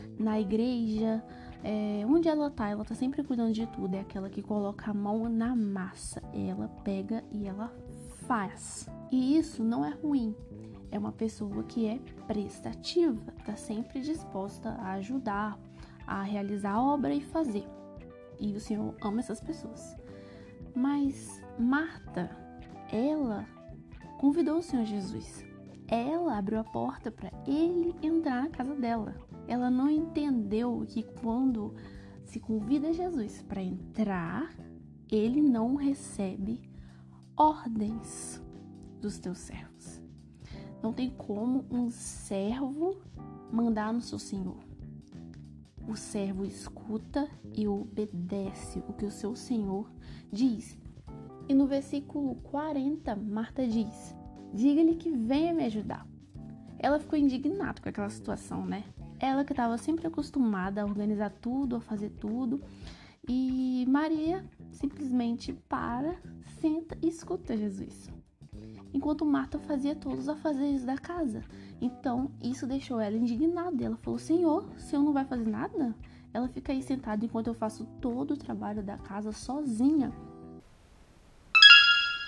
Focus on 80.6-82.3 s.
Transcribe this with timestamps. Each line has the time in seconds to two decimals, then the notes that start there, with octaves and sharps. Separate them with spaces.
81.55 E6
81.62 G#6
81.70 F6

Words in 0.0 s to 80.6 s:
na igreja, é, onde ela tá, ela tá sempre cuidando de tudo. É aquela que coloca a mão na massa, ela pega e ela faz. E isso não é ruim. É uma pessoa que é prestativa, tá sempre disposta a ajudar, a realizar a obra e fazer. E o Senhor ama essas pessoas. Mas Marta, ela convidou o Senhor Jesus. Ela abriu a porta para ele entrar na casa dela. Ela não entendeu que quando se convida Jesus para entrar, ele não recebe ordens dos teus servos. Não tem como um servo mandar no seu senhor. O servo escuta e obedece o que o seu senhor diz. E no versículo 40, Marta diz: Diga-lhe que venha me ajudar. Ela ficou indignada com aquela situação, né? Ela que estava sempre acostumada a organizar tudo, a fazer tudo. E Maria simplesmente para, senta e escuta Jesus. Enquanto Marta fazia todos os afazeres da casa. Então, isso deixou ela indignada. Ela falou: Senhor, o senhor não vai fazer nada? Ela fica aí sentada enquanto eu faço todo o trabalho da casa sozinha.